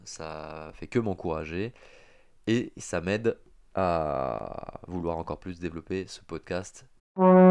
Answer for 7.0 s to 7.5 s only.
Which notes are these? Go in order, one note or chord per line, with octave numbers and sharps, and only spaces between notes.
F#3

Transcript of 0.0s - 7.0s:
Ça fait que m'encourager. Et ça m'aide à vouloir encore plus développer ce podcast.